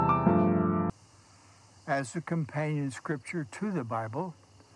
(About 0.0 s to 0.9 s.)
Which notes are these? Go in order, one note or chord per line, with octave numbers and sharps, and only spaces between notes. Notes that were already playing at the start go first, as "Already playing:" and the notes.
Already playing: E2 C3 E3 G3 A5 E6
D6
G2 F3 A3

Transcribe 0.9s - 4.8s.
As a companion scripture to the Bible,